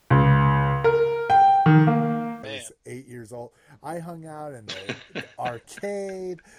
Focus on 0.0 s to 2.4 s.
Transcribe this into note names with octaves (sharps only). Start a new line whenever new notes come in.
C#2
A#4
G5
D#3
A#3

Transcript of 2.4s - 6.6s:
man. was eight years old, I hung out in the, the arcade,